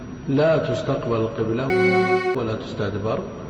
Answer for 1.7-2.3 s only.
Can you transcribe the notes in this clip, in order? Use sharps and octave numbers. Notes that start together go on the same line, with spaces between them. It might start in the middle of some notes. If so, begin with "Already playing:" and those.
Already playing: A2 F#3 C4 F#4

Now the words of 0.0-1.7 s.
لا تستقبل القبلة